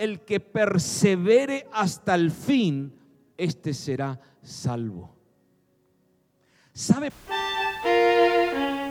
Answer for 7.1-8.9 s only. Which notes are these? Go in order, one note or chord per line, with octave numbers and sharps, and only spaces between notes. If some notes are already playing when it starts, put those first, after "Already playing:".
G4 A5
F4 A#4
C#4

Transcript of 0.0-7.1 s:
el que persevere hasta el fin, este será salvo. ¿Sabe